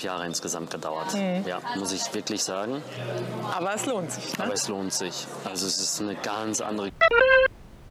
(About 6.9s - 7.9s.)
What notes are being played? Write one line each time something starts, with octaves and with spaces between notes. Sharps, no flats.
E5
A#4
C5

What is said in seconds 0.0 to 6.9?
Jahre insgesamt gedauert. Mhm. Ja, muss ich wirklich sagen. Aber es lohnt sich. Ne? Aber es lohnt sich. Also es ist eine ganz andere